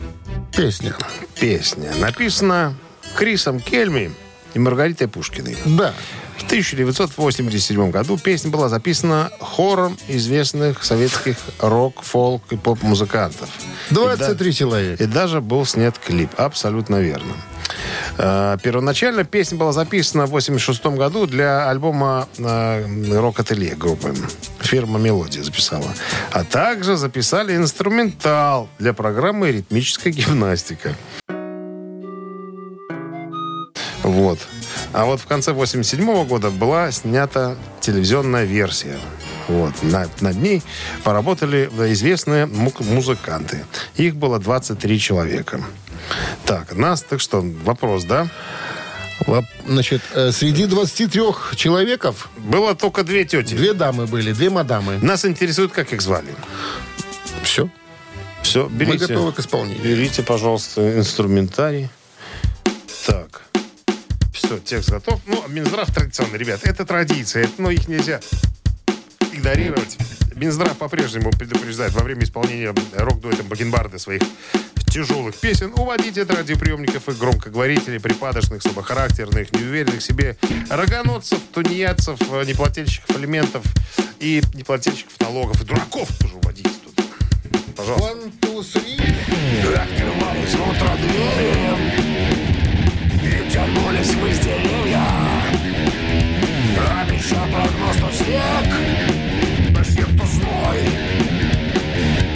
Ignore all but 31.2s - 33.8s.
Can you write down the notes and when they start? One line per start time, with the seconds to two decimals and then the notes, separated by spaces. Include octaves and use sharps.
31.29 F#3 D#4
32.01 G4
32.90 C#3 E3
33.12 F5
33.32 D#6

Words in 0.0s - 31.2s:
Песня. песня написана Крисом Кельми и Маргаритой Пушкиной. Да. В 1987 году песня была записана хором известных советских рок, фолк и поп-музыкантов. 23 человека. И даже был снят клип. Абсолютно верно. Э, Первоначально песня была записана в 1986 году для альбома э, «Рок-ателье» группы. Фирма «Мелодия» записала. А также записали инструментал для программы «Ритмическая гимнастика».